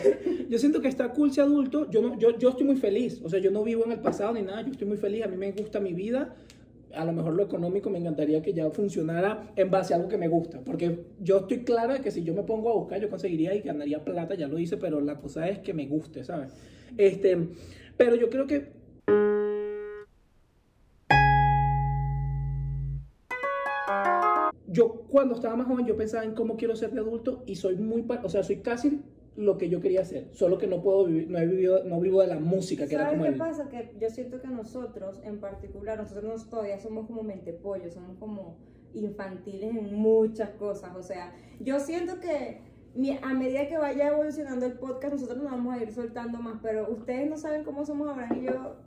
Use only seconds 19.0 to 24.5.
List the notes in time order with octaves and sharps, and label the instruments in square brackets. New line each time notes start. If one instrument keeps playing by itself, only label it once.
[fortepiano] G#3
[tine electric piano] A1 C#3 B6 [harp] G#5
[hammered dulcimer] B4
C#5
G#5
G3
F4
G#4
D#4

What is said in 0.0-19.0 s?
yo siento que está cool ser adulto. Yo no, yo, yo estoy muy feliz. O sea, yo no vivo en el pasado ni nada. Yo estoy muy feliz. A mí me gusta mi vida. A lo mejor lo económico me encantaría que ya funcionara en base a algo que me gusta. Porque yo estoy claro de que si yo me pongo a buscar, yo conseguiría y ganaría plata. Ya lo hice, pero la cosa es que me guste, ¿sabes? Este, pero yo creo que